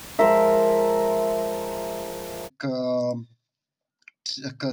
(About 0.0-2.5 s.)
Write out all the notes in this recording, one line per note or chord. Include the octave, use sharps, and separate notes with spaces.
F3 G#3 A#4 E5